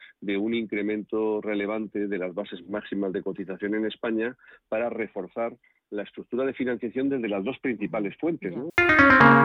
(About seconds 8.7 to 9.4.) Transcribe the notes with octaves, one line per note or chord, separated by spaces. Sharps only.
F4
D#4
C#4
C4
C#3 A#3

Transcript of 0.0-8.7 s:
de un incremento relevante de las bases máximas de cotización en España para reforzar la estructura de financiación desde las dos principales fuentes,